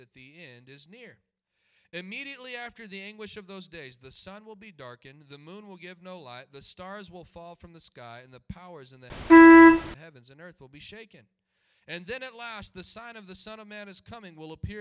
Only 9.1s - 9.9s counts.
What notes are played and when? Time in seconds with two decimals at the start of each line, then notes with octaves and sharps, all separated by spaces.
9.30 E4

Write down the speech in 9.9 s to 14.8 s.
heavens and earth will be shaken. And then at last, the sign of the Son of Man is coming will appear